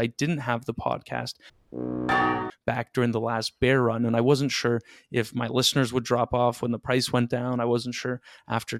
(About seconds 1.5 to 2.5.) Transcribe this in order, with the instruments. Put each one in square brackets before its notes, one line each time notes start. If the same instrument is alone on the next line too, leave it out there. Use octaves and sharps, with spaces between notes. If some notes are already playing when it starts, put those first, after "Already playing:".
[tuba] B1
[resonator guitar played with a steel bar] G#2 F#3 G5 [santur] F#4 D#5 [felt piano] A6